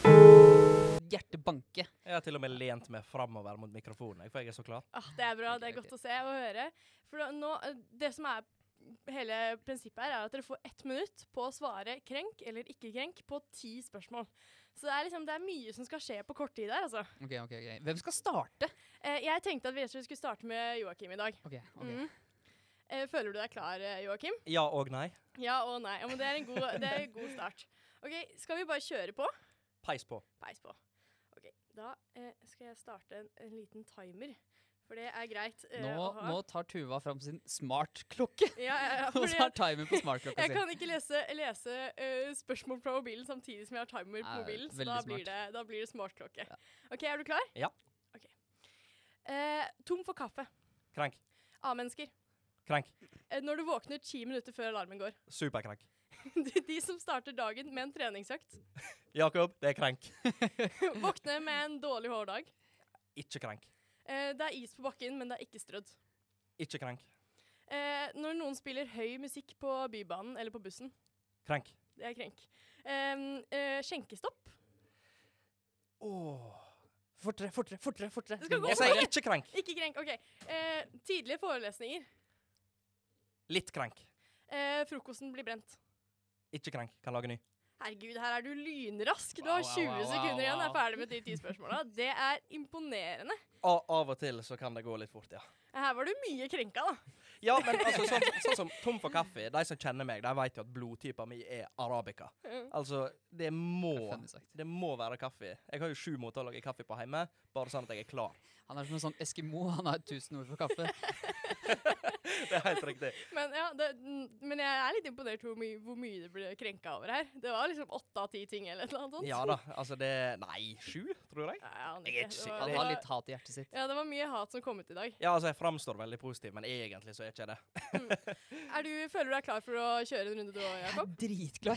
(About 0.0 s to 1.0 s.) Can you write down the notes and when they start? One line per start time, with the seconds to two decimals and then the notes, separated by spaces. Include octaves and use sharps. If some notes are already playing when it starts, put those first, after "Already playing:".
0.05 D#3 G#3 A4 B4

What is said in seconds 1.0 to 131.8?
Hjertet banke. Jeg har til og med lent meg framover mot mikrofonen, for jeg er så klar. Ah, det er bra. Det er godt å se og høre. For nå, det som er hele prinsippet her, er at dere får ett minutt på å svare krenk eller ikke krenk på ti spørsmål. Så det er, liksom, det er mye som skal skje på kort tid der, altså. Ok, ok, ok. Hvem skal starte? Eh, jeg tenkte at vi skulle starte med Joakim i dag. Ok, ok. Mm. Eh, føler du deg klar, eh, Joakim? Ja og nei. Ja og nei. Ja, men det er en god, det er en god start. OK, skal vi bare kjøre på? Peis på. Peis på. Ok, Da eh, skal jeg starte en, en liten timer, for det er greit. Uh, Nå, å ha. nå tar Tuva fram sin smartklokke. Ja, ja, ja, Og tar timer på smartklokka jeg kan ikke lese, lese uh, spørsmål fra mobilen samtidig som jeg har timer på mobilen, så da blir, det, da blir det smartklokke. Ja. OK, er du klar? Ja. Okay. Uh, tom for kaffe. Krenk. A-mennesker. Krenk. Eh, når du våkner ti minutter før alarmen går. Superkrenk. de, de som starter dagen med en treningsøkt. Jakob, det er krenk. Våkne med en dårlig hårdag. Ikke krenk. Eh, det er is på bakken, men det er ikke strødd. Ikke krenk. Eh, når noen spiller høy musikk på Bybanen eller på bussen. Krenk. Det er krenk. Eh, eh, skjenkestopp. Åh. Fortere, fortere, fortere. fortere. Gå Jeg sier ikke krenk. Ikke krenk. OK. Eh, tidlige forelesninger. Litt krenk. Eh, frokosten blir brent. Ikke krenk. Kan lage ny. Herregud, her er du lynrask. Du har 20 wow, wow, sekunder igjen. Jeg er ferdig med de ti spørsmåla. Det er imponerende. Og, av og til så kan det gå litt fort, ja. Her var du mye krenka, da. Ja, men altså, sånn, sånn som tom for kaffe, de som kjenner meg, de vet jo at blodtypa mi er arabica. Altså, det må Det må være kaffe. Jeg har jo sju måter å lage kaffe på hjemme, bare sånn at jeg er klar. Han er som en sånn Eskimo. Han har 1000 ord for kaffe. Det er helt riktig. Men, ja, det, mm, men jeg er litt imponert hvor, mye- hvor mye det ble krenka over her. Det var liksom åtte av ti ting eller et eller annet sånt. Ja da. Altså, det Nei, sju, tror jeg. Ja, jeg Jeg er ikke. ikke var- Han har litt hat i hjertet sitt. Ja, det var mye hat som kom ut i dag. Ja, altså, jeg framstår veldig positiv, men egentlig så er ikke jeg det. Er du, føler du deg klar for å kjøre en runde du òg, Jeg er Jakob? dritklar.